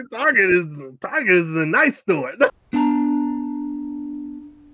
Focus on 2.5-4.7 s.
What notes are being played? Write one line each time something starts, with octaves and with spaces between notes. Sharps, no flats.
B3 D4 F#5 A5 A#5